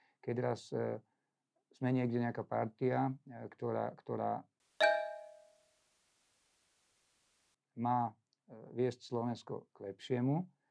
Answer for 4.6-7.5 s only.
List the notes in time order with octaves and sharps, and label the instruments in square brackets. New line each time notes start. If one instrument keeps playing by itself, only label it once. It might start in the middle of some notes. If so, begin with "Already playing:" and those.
[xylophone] D#5 E5 G#5 G6